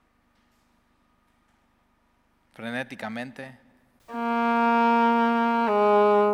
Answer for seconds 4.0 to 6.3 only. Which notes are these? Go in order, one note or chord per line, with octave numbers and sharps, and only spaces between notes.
A#3
G#3